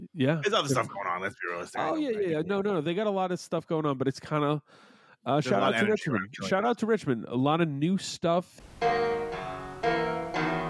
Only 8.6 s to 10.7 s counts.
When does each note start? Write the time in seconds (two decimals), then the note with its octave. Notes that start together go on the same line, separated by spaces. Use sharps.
8.81 G#2 D#3 F#3 A#3
9.32 F#2 C#3 F#3
9.83 F#2 E3 A#3
10.34 E2 D#3 F#3